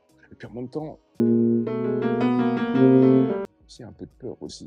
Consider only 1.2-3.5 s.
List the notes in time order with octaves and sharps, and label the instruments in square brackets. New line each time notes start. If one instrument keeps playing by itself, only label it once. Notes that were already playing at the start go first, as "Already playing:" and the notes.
Already playing: [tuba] A#2 [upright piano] G#3
[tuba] B2 [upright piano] A3
[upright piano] G#3
A#3
B3
A#3
A#3
[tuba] C3 [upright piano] A#3
[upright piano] A3
G3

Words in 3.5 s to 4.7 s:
c'est un peu de peur aussi.